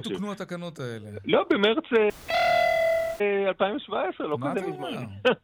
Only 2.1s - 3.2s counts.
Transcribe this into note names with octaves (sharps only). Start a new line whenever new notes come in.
E5 F5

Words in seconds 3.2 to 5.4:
2017, אה, לא כזה מזמן.